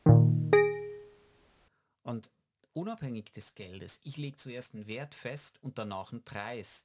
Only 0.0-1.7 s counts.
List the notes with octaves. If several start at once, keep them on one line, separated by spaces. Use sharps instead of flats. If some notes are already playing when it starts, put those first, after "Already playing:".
A#2 D#3
G#4 A#6 D7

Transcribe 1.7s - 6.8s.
Und unabhängig des Geldes, ich lege zuerst einen Wert fest und danach einen Preis.